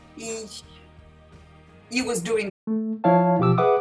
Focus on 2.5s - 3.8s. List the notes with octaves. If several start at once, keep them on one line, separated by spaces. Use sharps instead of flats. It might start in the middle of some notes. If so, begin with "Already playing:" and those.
A3
F3 E4 C#5 F5 A5
B2 F3 G4 D6 E6
G#4 B4 E5 F#5 D6 D#6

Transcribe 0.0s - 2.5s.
he he was doing